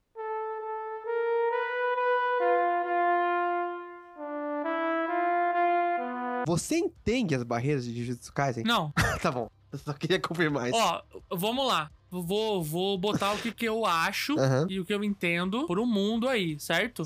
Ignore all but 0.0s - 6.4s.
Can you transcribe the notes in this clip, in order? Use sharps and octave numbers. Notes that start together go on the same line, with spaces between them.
A4
A4
A#4
B4
B4
F4
F4
D4
E4
F4
F4
B3